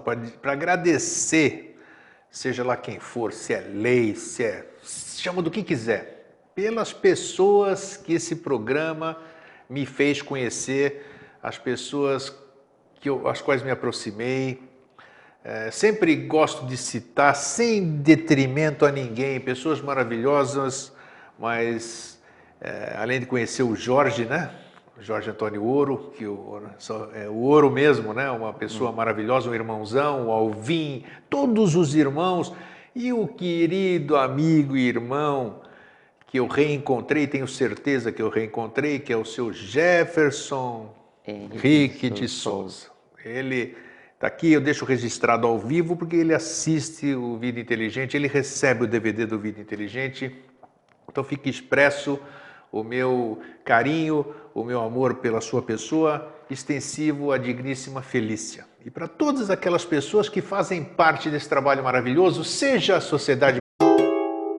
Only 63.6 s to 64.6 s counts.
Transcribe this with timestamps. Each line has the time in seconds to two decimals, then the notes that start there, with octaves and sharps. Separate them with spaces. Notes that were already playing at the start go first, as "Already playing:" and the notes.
63.80 E4 G4 G#4 C5
63.98 C#5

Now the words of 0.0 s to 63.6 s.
para agradecer, seja lá quem for, se é lei, se é. chama do que quiser, pelas pessoas que esse programa me fez conhecer, as pessoas que eu, às quais me aproximei. É, sempre gosto de citar, sem detrimento a ninguém, pessoas maravilhosas, mas é, além de conhecer o Jorge, né? Jorge Antônio Ouro, que o, é o Ouro mesmo, né? Uma pessoa maravilhosa, um irmãozão, o Alvim, todos os irmãos e o querido amigo e irmão que eu reencontrei, tenho certeza que eu reencontrei, que é o seu Jefferson Henrique Henrique de de Souza. Ele Tá aqui, eu deixo registrado ao vivo porque ele assiste o Vida Inteligente, ele recebe o DVD do Vida Inteligente. Então fica expresso o meu carinho, o meu amor pela sua pessoa, extensivo à digníssima Felícia. E para todas aquelas pessoas que fazem parte desse trabalho maravilhoso, seja a Sociedade